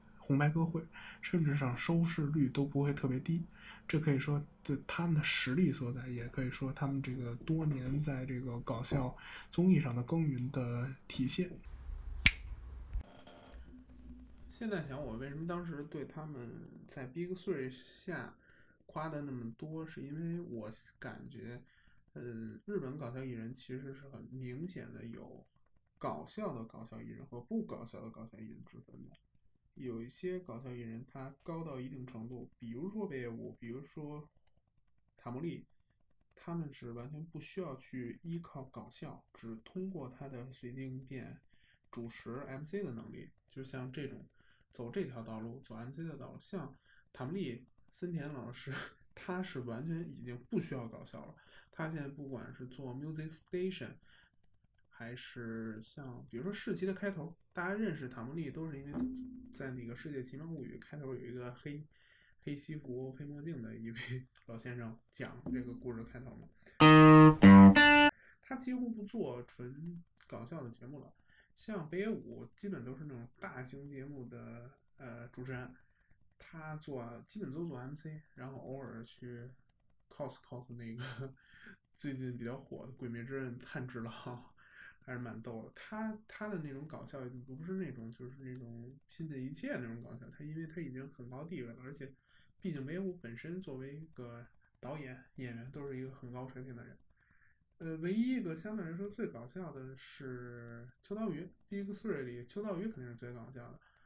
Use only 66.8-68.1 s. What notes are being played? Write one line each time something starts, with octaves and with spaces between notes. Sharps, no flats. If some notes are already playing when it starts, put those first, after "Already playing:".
D#3
G2
D4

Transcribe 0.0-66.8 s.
红白歌会，甚至上收视率都不会特别低。这可以说对他们的实力所在，也可以说他们这个多年在这个搞笑综艺上的耕耘的体现。现在想，我为什么当时对他们 在 Big Three 下？夸的那么多，是因为我感觉，呃，日本搞笑艺人其实是很明显的有搞笑的搞笑艺人和不搞笑的搞笑艺人之分的。有一些搞笑艺人他高到一定程度，比如说北野武，比如说塔木利，他们是完全不需要去依靠搞笑，只通过他的随机应变、主持 MC 的能力，就像这种 走这条道路，走 MC 的道路，像 塔木利。森田老师，他是完全已经不需要搞笑了。他现在不管是做 Music Station，还是像比如说世奇的开头，大家认识塔莫利都是因为在那个《世界奇妙物语》开头有一个黑黑西服、黑墨镜的一位老先生讲这个故事的开头嘛。